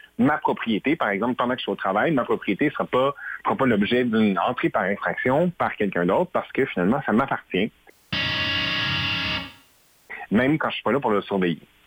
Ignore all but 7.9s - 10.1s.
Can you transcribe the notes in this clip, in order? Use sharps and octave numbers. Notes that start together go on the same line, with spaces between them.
C#4 D#4